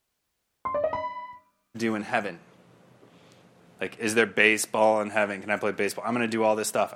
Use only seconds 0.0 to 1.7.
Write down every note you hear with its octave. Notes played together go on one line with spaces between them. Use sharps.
C6
D5
D#5
B5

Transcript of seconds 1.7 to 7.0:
do in heaven. Like, is there baseball in heaven? Can I play baseball? I'm going to do all this stuff.